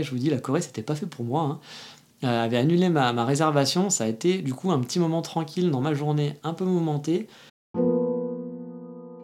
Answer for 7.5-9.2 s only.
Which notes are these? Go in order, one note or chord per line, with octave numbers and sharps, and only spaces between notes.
F3 A#3 B3 B4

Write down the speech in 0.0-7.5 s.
Je vous dis, la Corée, c'était pas fait pour moi. Hein. Euh, avait annulé ma, réservation. Ça a été du coup un petit moment tranquille dans ma journée, un peu mouvementée.